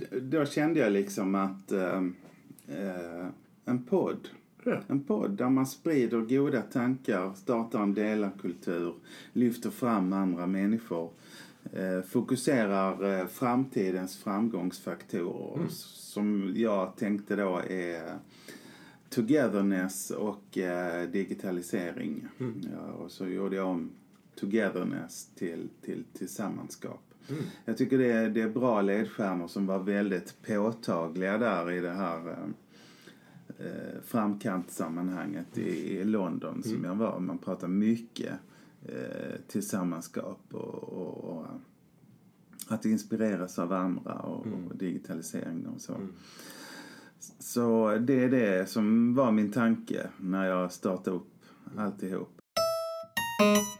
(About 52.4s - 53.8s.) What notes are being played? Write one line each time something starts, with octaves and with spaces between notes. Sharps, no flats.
E5
A#5
G#3
B5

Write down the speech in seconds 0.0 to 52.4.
då kände jag liksom att äh, en podd Ja. en podd där man sprider goda tankar, startar en delarkultur, lyfter fram andra människor, eh, fokuserar eh, framtidens framgångsfaktorer som jag tänkte då är togetherness och eh, digitalisering. Ja, och så gjorde jag om togetherness till, till tillsammanskap. Jag tycker det är, det är bra ledstjärnor som var väldigt påtagliga där i det här eh, eh, framkantsammanhanget i, i London som jag var. Man pratar mycket eh, tillsammanskap och, och, och att inspireras av andra och, och digitalisering och så. Så det är det som var min tanke när jag startade upp alltihop.